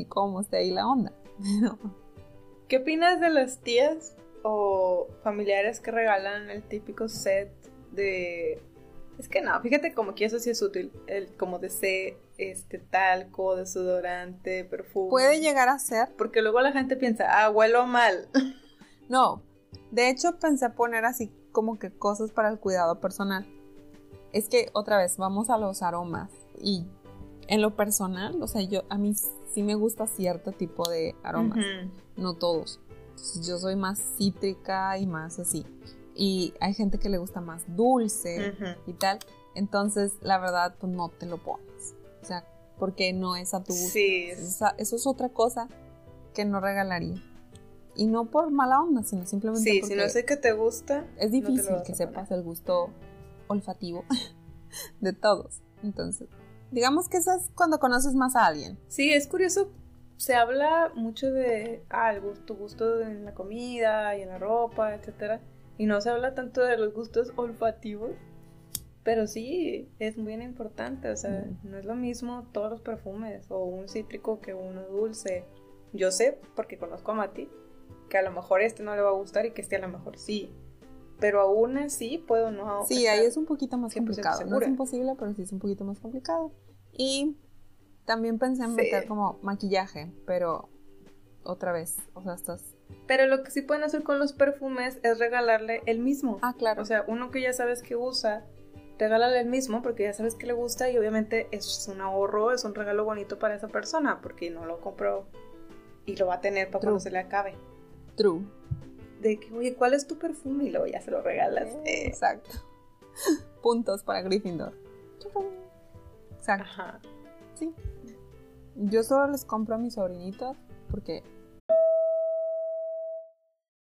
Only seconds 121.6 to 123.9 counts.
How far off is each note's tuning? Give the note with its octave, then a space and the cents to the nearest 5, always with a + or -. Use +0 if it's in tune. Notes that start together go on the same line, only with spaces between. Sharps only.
E5 -25